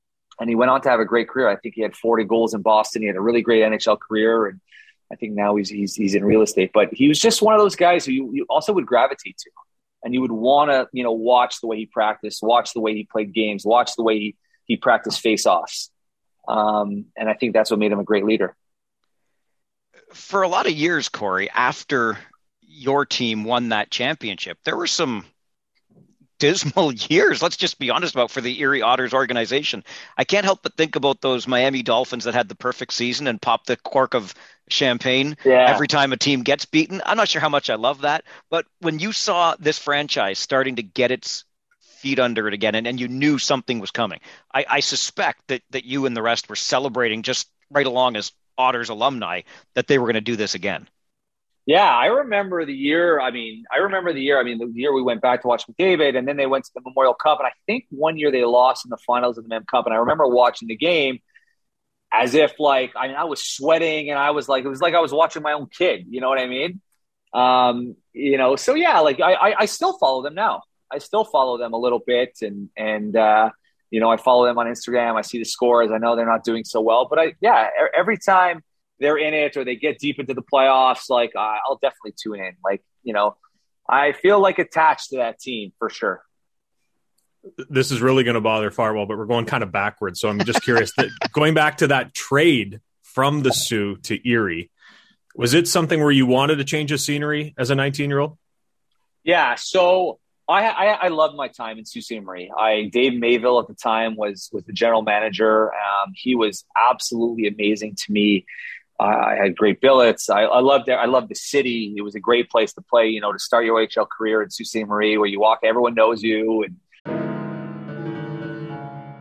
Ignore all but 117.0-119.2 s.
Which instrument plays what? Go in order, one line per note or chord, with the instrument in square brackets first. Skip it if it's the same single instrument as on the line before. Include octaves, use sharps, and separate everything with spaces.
[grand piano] G#2 F3 G#3 B3 E4 [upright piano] D3
[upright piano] D3
E3
D#3
D3
D3
C#3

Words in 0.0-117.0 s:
And he went on to have a great career. I think he had 40 goals in Boston. He had a really great NHL career and I think now he's, he's, he's in real estate, but he was just one of those guys who you, you also would gravitate to, and you would want to, you know, watch the way he practiced, watch the way he played games, watch the way he, he practiced face-offs. Um, and I think that's what made him a great leader. For a lot of years, Cory, after your team won that championship, there were some dismal years. Let's just be honest about for the Erie Otters organization. I can't help but think about those Miami Dolphins that had the perfect season and popped the cork of champagne yeah. every time a team gets beaten. I'm not sure how much I love that, but when you saw this franchise starting to get its feet under it again and, and you knew something was coming, I, I suspect that, that you and the rest were celebrating just right along as Otters alumni that they were going to do this again. Yeah, I remember the year. I mean, I remember the year. I mean, the year we went back to watch McDavid, and then they went to the Memorial Cup, and I think one year they lost in the finals of the Mem Cup. And I remember watching the game as if like I mean, I was sweating, and I was like, it was like I was watching my own kid. You know what I mean? Um, you know, so yeah, like I, I, I still follow them now. I still follow them a little bit, and and uh, you know, I follow them on Instagram. I see the scores. I know they're not doing so well, but I yeah, every time they're in it or they get deep into the playoffs, like uh, I'll definitely tune in. Like you know, I feel like attached to that team for sure. This is really going to bother Farwell, but we're going kind of backwards. So I'm just curious. that, going back to that trade from the Soo to Erie, was it something where you wanted to change the scenery as a 19 year old? Yeah. So I, I, I loved my time in Sault Ste. Marie. I Dave Mayville at the time was was the general manager. Um, he was absolutely amazing to me. I had great billets. I, I loved it. I loved the city. It was a great place to play. You know, to start your OHL career in Sault Ste. Marie, where you walk, everyone knows you, and